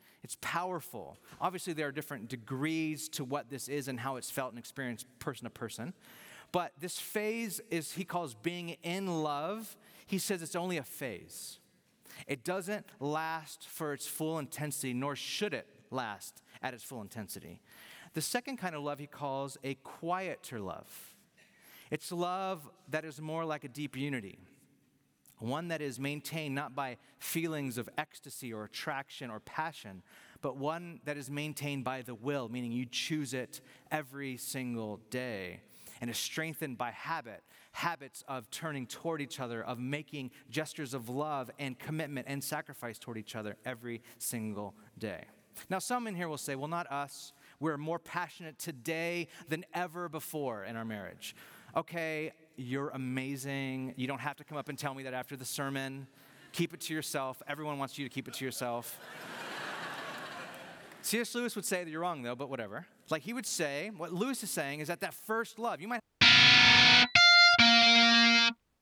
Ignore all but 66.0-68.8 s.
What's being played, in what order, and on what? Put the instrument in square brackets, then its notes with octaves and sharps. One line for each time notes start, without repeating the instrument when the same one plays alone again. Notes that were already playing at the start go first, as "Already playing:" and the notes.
[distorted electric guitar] B3 A#4
F5
A#3